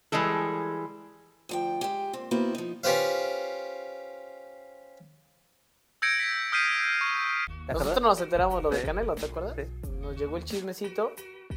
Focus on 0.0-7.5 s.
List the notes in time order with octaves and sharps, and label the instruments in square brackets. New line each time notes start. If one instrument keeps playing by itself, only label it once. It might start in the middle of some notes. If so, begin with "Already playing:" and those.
[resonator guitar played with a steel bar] E3 G3 G#3 G#4 A4
[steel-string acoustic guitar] D2 F3 G5
G#3 G4
A#2 C4
D#3 A#3 B3 E4 F#4 C5
F3 D#4
[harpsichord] C#4 F4 G4 B4 C5 F5
[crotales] E6 G6 G#6 A#6 C#7 D7
B6 C#7
D#6 F6 G6 B6 C7 D#7
C#6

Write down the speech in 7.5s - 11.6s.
¿Te Nosotros nos enteramos lo de. Canelo, ¿te acuerdas? Sí. Nos llegó el chismecito.